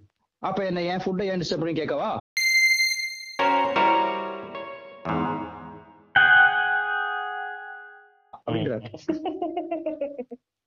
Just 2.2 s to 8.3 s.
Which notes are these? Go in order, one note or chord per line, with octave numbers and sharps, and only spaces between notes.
C7
C#4 F#4 A#4 C5 C#5
G3 E4 F#4 A#4 C5 C#5
C#5
E2 G#2
G#4 F#5 G5